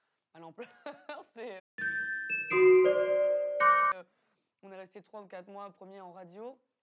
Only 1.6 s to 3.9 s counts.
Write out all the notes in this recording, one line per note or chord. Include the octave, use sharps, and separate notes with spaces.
G6 A6
E7
F#4 C6 D#6 C7 D7
C5 D5
C6 D6 F#6 G6 A#6 C#7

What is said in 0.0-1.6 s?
À l'ampleur, c'est.